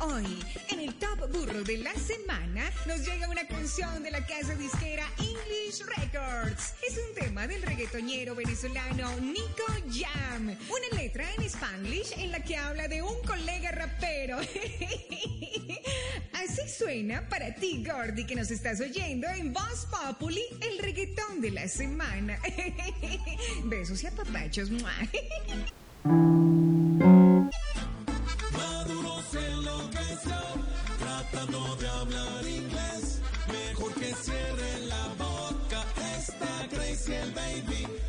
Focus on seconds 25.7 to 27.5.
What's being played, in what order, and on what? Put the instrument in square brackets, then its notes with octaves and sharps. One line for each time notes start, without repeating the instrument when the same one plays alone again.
[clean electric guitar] D3 E3
[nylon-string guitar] F#3 C5 [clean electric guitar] C#4